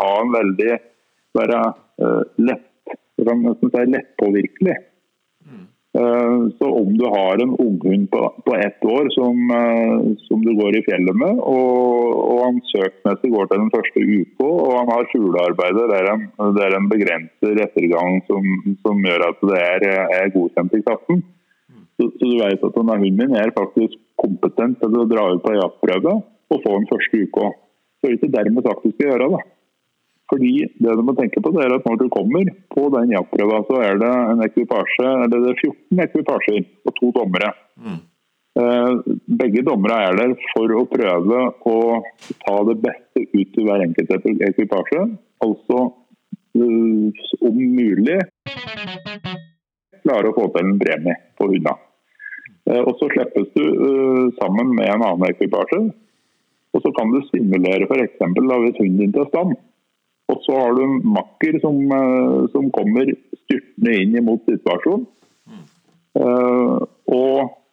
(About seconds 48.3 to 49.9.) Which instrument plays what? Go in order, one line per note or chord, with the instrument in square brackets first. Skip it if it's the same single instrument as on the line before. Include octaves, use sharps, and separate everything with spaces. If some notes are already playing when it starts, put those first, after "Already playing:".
[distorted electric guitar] C#4
B3
A3
G#3
F#3
G#3
F#3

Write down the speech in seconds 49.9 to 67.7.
klare å få til en premie på hundene. Eh, Og Så slippes du eh, sammen med en annen ekvipasje. Og så kan du simulere f.eks. hvis hunden din tar stand. Og så har du en makker som, eh, som kommer styrtende inn imot situasjonen. Eh, og